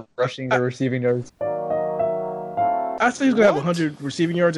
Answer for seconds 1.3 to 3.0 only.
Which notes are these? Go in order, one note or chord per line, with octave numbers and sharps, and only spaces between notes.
D#3 F#3 A#3 D5
D#5
E5
F#3 A3 C4 E4 A4 F5